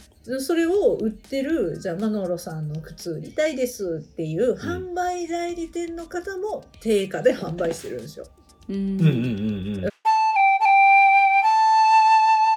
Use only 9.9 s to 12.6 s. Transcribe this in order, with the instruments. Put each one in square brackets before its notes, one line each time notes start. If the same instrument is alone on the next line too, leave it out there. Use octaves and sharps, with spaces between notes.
[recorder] A5
A5
G5
A5
G5
A5